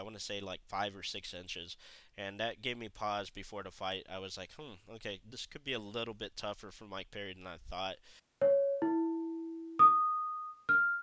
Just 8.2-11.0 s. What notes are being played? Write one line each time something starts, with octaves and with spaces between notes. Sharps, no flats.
C#5
E4
D#6
F6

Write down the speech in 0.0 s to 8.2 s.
I want to say like five or six inches, and that gave me pause before the fight. I was like, hmm, okay, this could be a little bit tougher for Mike Perry than I thought.